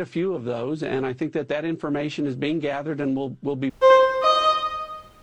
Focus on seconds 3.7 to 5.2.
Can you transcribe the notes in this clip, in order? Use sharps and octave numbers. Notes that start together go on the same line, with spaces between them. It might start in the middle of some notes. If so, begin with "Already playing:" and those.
C5
D#5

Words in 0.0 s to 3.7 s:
a few of those, and I think that that information is being gathered and will will be